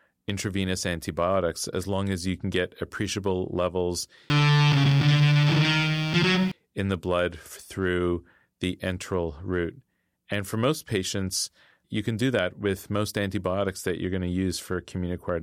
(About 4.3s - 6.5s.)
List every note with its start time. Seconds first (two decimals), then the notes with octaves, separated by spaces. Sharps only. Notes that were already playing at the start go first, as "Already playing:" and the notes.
Already playing: D3
4.72 C#3
4.86 C#3
5.01 D3
5.49 E3
5.56 D#3
6.14 F3
6.23 F#3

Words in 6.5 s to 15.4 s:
in the blood through the enteral route. And for most patients, you can do that with most antibiotics that you're going to use for community acquired